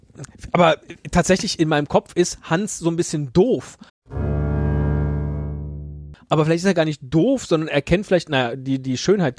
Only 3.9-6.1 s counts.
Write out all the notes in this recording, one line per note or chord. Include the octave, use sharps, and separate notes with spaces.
G#1 D2